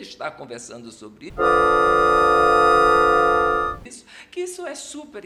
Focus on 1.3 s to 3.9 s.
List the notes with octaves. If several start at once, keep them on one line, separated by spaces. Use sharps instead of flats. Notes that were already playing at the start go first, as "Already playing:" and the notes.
D3 F3 B4 D5 F5 D#6